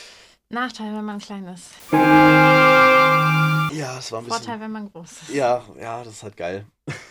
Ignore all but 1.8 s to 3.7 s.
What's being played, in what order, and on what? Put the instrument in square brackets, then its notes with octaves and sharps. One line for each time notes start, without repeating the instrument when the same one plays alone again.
[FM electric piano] D#3 G#5 [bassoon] C4 [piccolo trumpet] C5 [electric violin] D6 F6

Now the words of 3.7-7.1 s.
Ja, das war ein bisschen. Vorteil, wenn man groß ist. Ja, ja, das ist halt geil.